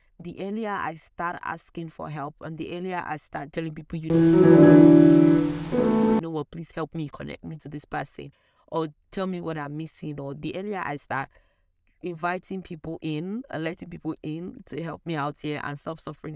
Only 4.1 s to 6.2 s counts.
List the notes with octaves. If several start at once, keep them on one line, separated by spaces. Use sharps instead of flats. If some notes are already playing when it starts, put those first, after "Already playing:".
Already playing: E3
F#3
E3
D3
E3
B3
A3
A3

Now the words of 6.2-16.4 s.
know what, please help me connect me to this person, or tell me what I'm missing, or the earlier I start inviting people in and letting people in to help me out here and stop suffering